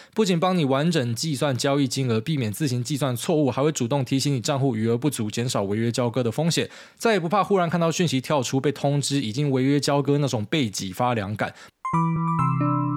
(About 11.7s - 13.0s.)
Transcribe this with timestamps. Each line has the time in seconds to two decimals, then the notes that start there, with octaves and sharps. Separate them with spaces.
11.85 C6
11.93 E3 B5 D6
12.16 E3
12.28 D6
12.39 C3 C6 E6
12.61 D4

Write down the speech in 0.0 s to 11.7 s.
不仅帮你完整计算交易金额，避免自行计算错误，还会主动提醒你账户余额不足，减少违约交割的风险。再也不怕忽然看到讯息跳出被通知已经违约交割那种背脊发凉感。